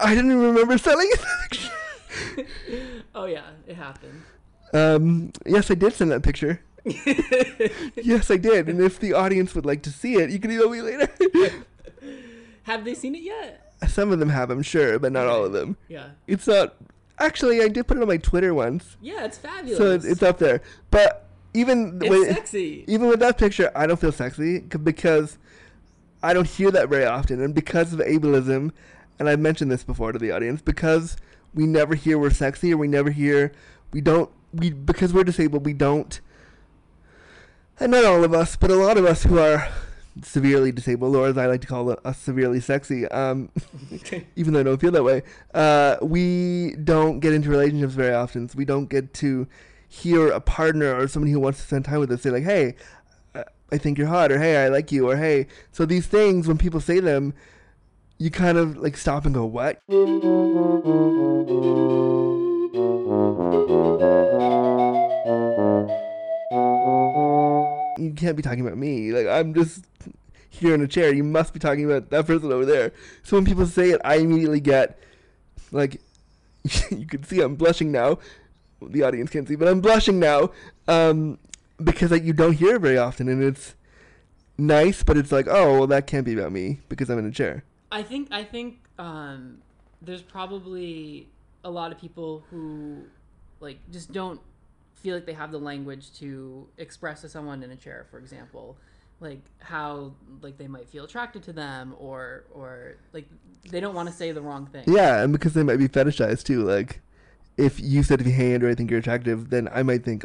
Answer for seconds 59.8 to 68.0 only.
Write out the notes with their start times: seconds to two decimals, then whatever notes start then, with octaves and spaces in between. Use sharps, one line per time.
59.90 G3 G4
60.06 E4
60.21 F#3 E4
60.53 F3
60.84 D#3 E4
61.17 C#3
61.47 C3 F#4
61.62 F4
61.75 E4
61.89 F4
62.73 A#2 F#4
63.05 G#2
63.36 F2
63.52 G#4
63.67 E2 F#4
63.84 G#4
63.99 F2 C#5
64.31 B2
64.39 F#5
64.50 F5
64.63 E5
64.77 F#5
64.93 F5
65.09 E5
65.25 A#2 D5
65.57 G#2
65.88 E5
66.50 B2 F#5
66.83 C3
67.15 D3